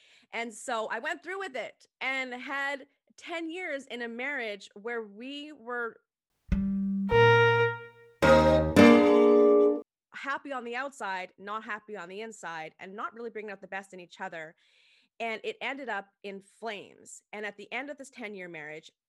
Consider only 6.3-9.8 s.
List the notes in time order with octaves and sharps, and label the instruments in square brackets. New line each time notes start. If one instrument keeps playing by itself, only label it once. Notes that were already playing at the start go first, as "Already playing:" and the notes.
[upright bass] G3
[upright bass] A#2 [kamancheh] A#4
[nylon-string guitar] D#2 [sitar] C4 D#4
[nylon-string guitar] A#3 D4 [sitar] B3 G#4 D5